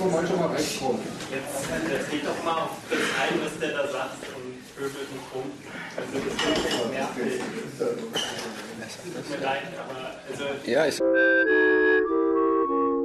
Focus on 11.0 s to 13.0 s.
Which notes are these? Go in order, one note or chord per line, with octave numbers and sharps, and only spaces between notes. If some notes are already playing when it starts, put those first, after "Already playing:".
Already playing: E4 G4 C5
G6
D#4 F#4 A4 G#6
E4 G4 A#4 D6
C#6
C#4 F4 A#4